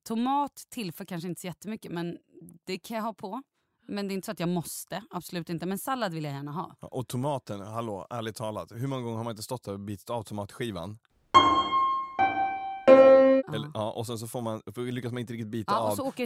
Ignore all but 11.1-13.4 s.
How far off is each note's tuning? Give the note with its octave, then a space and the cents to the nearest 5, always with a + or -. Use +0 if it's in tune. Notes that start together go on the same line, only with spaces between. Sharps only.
C6 +35
G5 -15
C4 +30